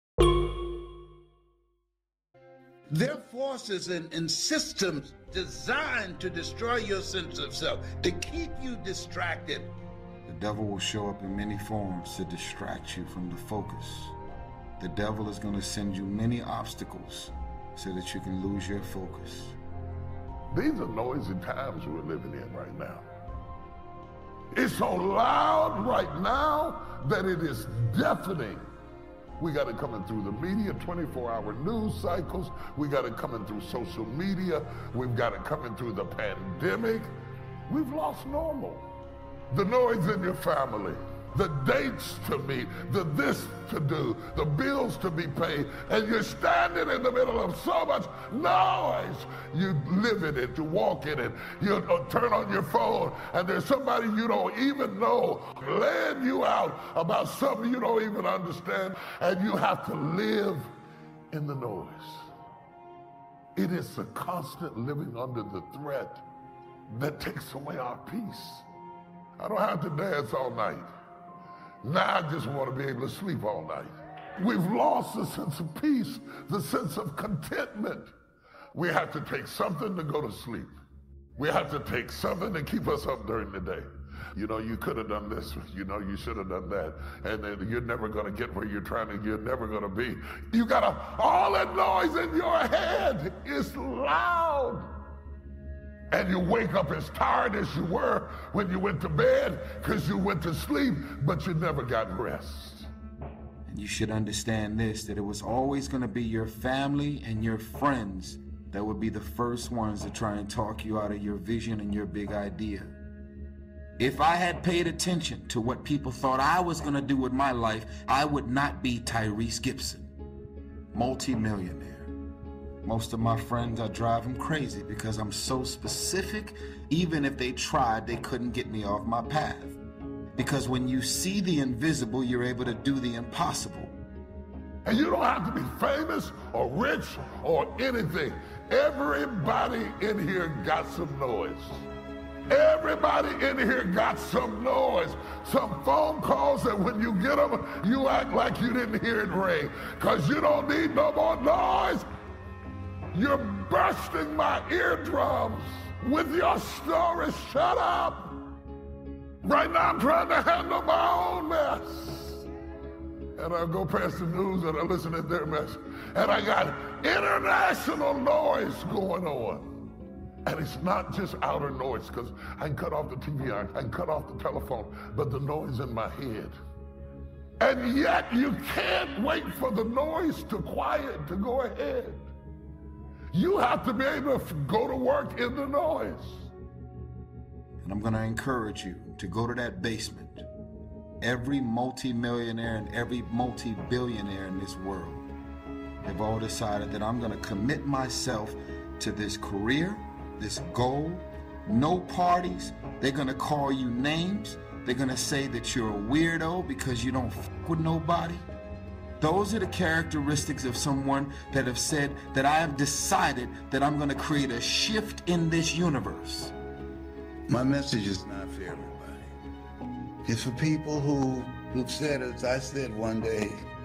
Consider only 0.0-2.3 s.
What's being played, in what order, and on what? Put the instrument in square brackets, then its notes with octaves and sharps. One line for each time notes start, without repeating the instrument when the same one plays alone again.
[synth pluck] G#1 F4 C#6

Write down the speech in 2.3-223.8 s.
There are forces and, and systems designed to destroy your sense of self, to keep you distracted. The devil will show up in many forms to distract you from the focus. The devil is going to send you many obstacles so that you can lose your focus. These are noisy times we're living in right now. It's so loud right now that it is deafening. We got it coming through the media, 24 hour news cycles. We got it coming through social media. We've got it coming through the pandemic. We've lost normal. The noise in your family, the dates to meet, the this to do, the bills to be paid, and you're standing in the middle of so much noise. You live in it, you walk in it, you uh, turn on your phone, and there's somebody you don't even know laying you out about something you don't even understand, and you have to live in the noise. It is the constant living under the threat that takes away our peace. I don't have to dance all night. Now I just want to be able to sleep all night. We've lost the sense of peace, the sense of contentment. We have to take something to go to sleep. We have to take something to keep us up during the day. You know, you could have done this. You know, you should have done that. And then you're never going to get where you're trying to, you're never going to be. You got all that noise in your head is loud. And you wake up as tired as you were when you went to bed because you went to sleep, but you never got rest. And you should understand this that it was always going to be your family and your friends that would be the first ones to try and talk you out of your vision and your big idea. If I had paid attention to what people thought I was going to do with my life, I would not be Tyrese Gibson, multimillionaire. Most of my friends, I drive them crazy because I'm so specific. Even if they tried, they couldn't get me off my path. Because when you see the invisible, you're able to do the impossible. And you don't have to be famous or rich or anything. Everybody in here got some noise. Everybody in here got some noise. Some phone calls that when you get them, you act like you didn't hear it ring. Because you don't need no more noise. You're bursting my eardrums with your story. Shut up. Right now, I'm trying to handle my own mess. And I go past the news and I listen to their mess. And I got international noise going on. And it's not just outer noise, because I cut off the TV, I can cut off the telephone, but the noise in my head. And yet you can't wait for the noise to quiet, to go ahead. You have to be able to go to work in the noise. And I'm going to encourage you to go to that basement. Every multimillionaire and every multi billionaire in this world have all decided that I'm going to commit myself to this career, this goal. No parties. They're going to call you names. They're going to say that you're a weirdo because you don't f with nobody. Those are the characteristics of someone that have said that I have decided that I'm going to create a shift in this universe. My message is not for everybody. It's for people who, who've said, as I said one day,